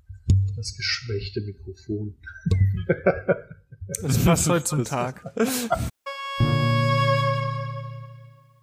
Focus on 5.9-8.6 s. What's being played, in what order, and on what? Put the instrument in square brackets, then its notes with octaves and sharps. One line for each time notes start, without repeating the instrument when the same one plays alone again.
[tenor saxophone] C#5
[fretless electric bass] A#2 D3